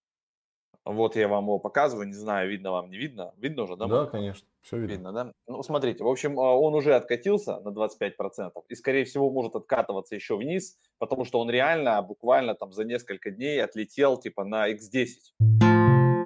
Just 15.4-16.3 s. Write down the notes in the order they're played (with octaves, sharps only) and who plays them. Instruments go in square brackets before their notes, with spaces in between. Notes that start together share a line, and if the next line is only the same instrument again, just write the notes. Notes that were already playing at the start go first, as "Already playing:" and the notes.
Already playing: [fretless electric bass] A2
[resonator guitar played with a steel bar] F3 [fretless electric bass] A3
[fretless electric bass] C3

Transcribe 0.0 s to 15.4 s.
Вот я вам его показываю, не знаю, видно вам, не видно. Видно уже, да? Да, конечно, все видно. видно да? Ну, смотрите, в общем, а, он уже откатился на 25% и, скорее всего, может откатываться еще вниз, потому что он реально буквально там за несколько дней отлетел типа на X10.